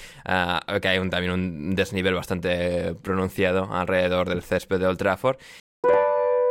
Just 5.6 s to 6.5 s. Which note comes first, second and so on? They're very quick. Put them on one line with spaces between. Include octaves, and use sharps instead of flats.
B4 D5 A5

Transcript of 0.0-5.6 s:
uh, que hay un, también un desnivel bastante pronunciado alrededor del césped de Old Trafford,